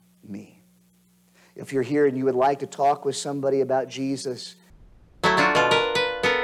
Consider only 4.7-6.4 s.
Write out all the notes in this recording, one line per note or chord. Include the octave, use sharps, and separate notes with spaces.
F#3 A3 E4
A3 D4 F4 F#4
B2 F4
A#4 B4 A#5
B4
B3 A4 A#4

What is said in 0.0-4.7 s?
me. If you're here and you would like to talk with somebody about Jesus,